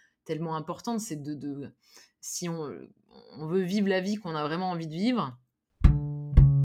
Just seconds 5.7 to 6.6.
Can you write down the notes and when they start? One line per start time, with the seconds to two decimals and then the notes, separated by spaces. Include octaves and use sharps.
5.84 D3
6.37 C#3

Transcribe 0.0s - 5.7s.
tellement importantes. C'est de, si on, on, veut vivre la vie qu'on a vraiment envie de vivre,